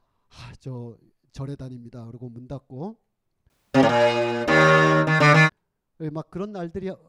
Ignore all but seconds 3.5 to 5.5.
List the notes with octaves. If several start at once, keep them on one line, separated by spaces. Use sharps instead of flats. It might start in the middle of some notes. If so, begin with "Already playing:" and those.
C3
A2
A#2
D#2 D#3
D#3
D3
D#3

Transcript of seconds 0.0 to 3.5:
아, 저 절에 다닙니다. 그리고 문 닫고